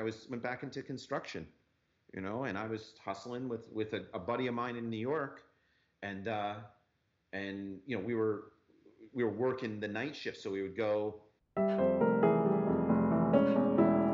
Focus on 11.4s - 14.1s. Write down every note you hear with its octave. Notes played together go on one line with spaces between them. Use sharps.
G3 E5
F2 C5
F1 A#4
E3 G#4
G3
F2
F1
E3
E1 C#4
E2
E1 E4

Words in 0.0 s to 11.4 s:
I was went back into construction, you know, and I was hustling with with a, a buddy of mine in New York and uh, and you know we were we were working the night shift, so we would go,